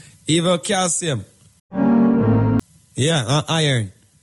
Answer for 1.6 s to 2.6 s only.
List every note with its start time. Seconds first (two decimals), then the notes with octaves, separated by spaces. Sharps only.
1.74 D3 G3 A#3 C#4
2.15 A1 D#3 A3 A#3 C4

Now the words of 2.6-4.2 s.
Yeah, uh, iron.